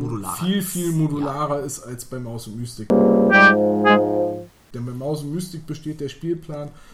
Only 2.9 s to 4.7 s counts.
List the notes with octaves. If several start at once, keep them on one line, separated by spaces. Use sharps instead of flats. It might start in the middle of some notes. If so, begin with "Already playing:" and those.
Already playing: C#2 C3 G3 A#3
G#2 F3 G3 G#3 G4
G#3 G#4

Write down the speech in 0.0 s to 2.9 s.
modularer viel, viel modularer ist als bei Maus und Mystik.